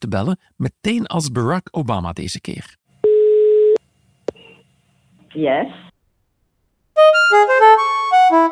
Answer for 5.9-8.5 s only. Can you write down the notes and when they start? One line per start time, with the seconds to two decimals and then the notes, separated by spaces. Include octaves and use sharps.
6.98 D#5
7.14 F6
7.32 G#4
7.49 C5
7.60 A4
7.78 C#6
8.12 F#5
8.32 E4